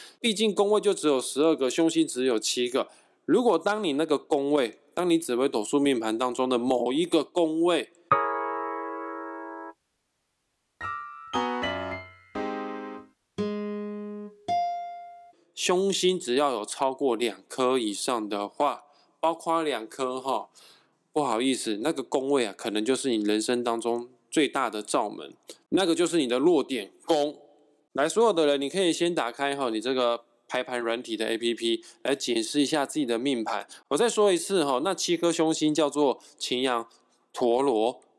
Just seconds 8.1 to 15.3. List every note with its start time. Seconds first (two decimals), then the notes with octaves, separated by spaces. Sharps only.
8.12 E4 G#4 A#4 C#5 D#6
10.81 D6 E6 F6 A#6
11.33 B3 F#4 G#5 A#5 D#6 G7
11.62 F#2 F4 D5 B6 F#7
11.91 C7
12.35 G#3 C4 D#4 G4
13.38 G#3
14.48 F5